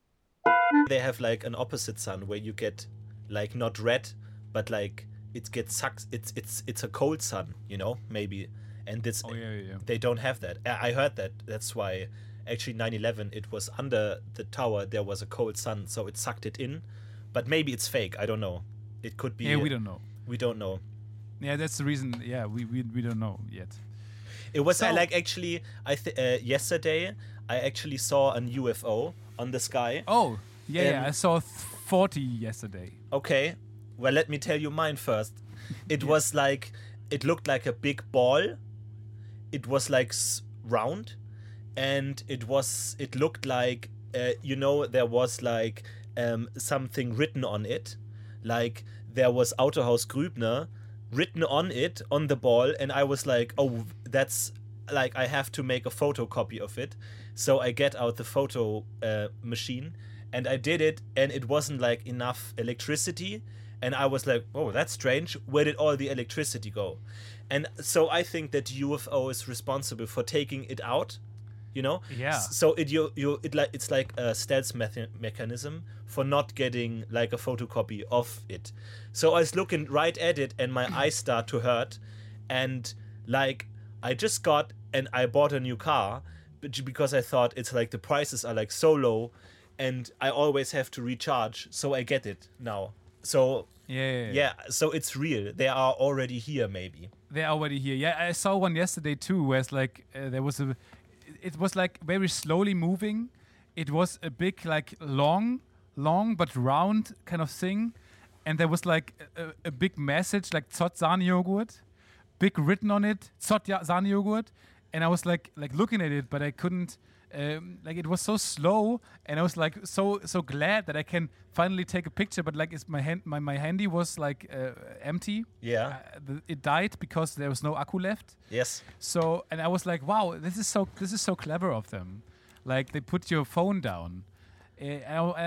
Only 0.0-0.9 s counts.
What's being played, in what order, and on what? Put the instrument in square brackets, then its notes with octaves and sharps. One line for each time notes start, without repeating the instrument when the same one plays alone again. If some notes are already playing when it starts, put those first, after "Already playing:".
[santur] B4 [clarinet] F5
[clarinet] D4